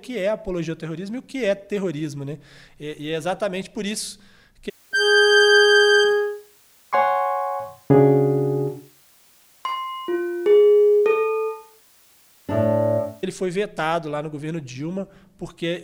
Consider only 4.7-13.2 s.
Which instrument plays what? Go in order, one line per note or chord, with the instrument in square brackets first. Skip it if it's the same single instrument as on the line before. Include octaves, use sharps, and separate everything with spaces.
[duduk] G#4 [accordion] G6
[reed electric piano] C#5 F#5 G#5 C6 C#6
C#3 D4 F#4 G#4
[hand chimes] C6
F4
G#4
A4
[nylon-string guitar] A2 D4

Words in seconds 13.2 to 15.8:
ele foi vetado lá no governo Dilma, porque